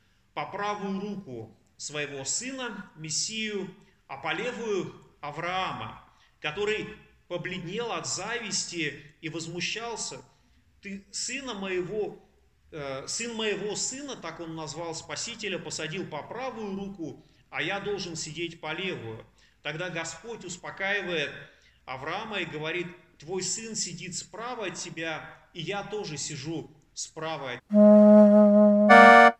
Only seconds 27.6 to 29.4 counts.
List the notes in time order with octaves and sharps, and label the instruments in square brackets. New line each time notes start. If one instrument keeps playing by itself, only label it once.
[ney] G#3
[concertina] A#3 D5 F#5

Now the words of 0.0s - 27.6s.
по правую руку своего сына, Мессию, а по левую Авраама, который побледнел от зависти и возмущался. Ты сына моего Э, сын моего сына, так он назвал Спасителя, посадил по правую руку, а я должен сидеть по левую. Тогда Господь успокаивает Авраама и говорит, твой сын сидит справа от тебя, и я тоже сижу справа от